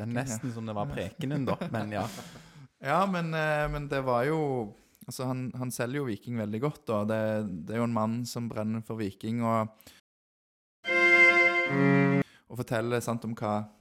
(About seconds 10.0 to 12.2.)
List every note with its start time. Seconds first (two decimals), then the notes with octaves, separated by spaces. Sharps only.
10.87 F4 C5
11.69 C#3 F#3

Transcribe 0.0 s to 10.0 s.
Preken, ja. Nesten som det var prekenen, da. Men ja. Ja, men, eh, men det var jo Altså, han, han selger jo Viking veldig godt, da. Det, det er jo en mann som brenner for Viking, og,